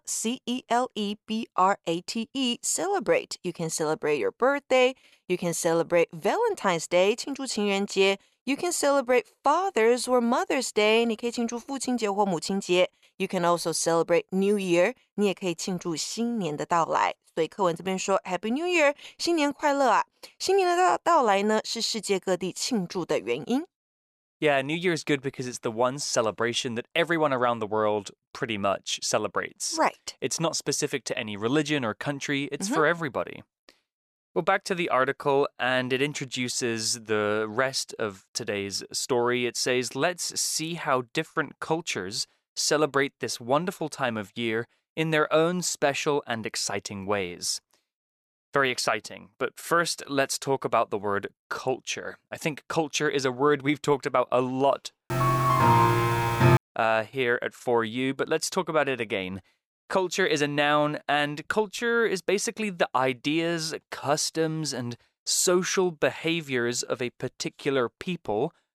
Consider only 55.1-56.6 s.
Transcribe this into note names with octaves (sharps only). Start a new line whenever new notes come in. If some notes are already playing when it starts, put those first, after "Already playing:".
Already playing: C3 F3 E6
C#6
C#6
C6
A#2 F3 A#5
C6
C3 F3